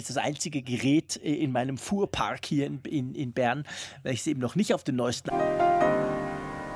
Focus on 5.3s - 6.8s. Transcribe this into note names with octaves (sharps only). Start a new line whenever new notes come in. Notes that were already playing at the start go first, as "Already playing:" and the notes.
Already playing: C2 C3 D#3 A#3 F4 G4 F5 G5
D#5
F4 F5
D#2 D3 G3 C4 D#5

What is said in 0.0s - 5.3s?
jetzt das einzige Gerät äh, in meinem Fuhrpark hier in, in, in Bern, welches eben noch nicht auf dem neuesten